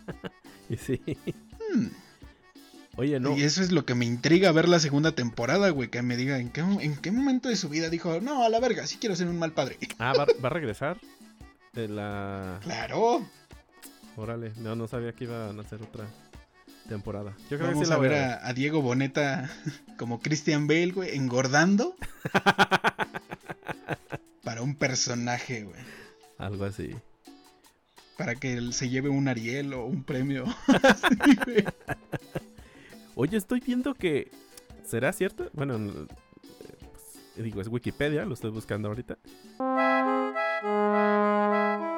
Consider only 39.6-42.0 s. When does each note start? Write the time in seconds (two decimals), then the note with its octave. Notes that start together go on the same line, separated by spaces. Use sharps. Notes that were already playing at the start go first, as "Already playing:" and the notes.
Already playing: C4
39.77 E5 G#5
40.06 G#4
40.35 E5 G#5
40.63 G#3 G#4
40.93 E5 G#5
41.22 G#4
41.51 E5 G#5
41.80 E4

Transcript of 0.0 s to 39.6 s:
y sí. Hmm. Oye, no. Y eso es lo que me intriga ver la segunda temporada, güey, que me diga en qué, en qué momento de su vida dijo, no, a la verga, sí quiero ser un mal padre. Ah, ¿va, va a regresar? De la... Claro. Órale, no, no sabía que iban a hacer otra temporada. Yo creo que Vamos sí la a ver a a, Diego Boneta como Christian Bale, güey, engordando. para un personaje, güey. Algo así. para que él se lleve un Ariel o un premio. Así, güey. Oye, estoy viendo que. ¿Será cierto? Bueno, eh, pues, digo, es Wikipedia, lo estoy buscando ahorita.